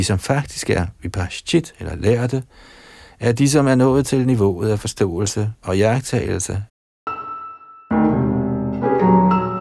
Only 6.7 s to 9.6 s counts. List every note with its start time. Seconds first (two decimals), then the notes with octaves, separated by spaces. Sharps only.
7.07 E6
7.91 D2 D#3
8.10 E1 C3
8.82 B3 C#4 G4 G#4
8.99 D#1 F#3 A#5
9.31 E6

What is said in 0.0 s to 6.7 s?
som faktisk er vipashchit, eller lærte, er de, som er nået til niveauet af forståelse og jagttagelse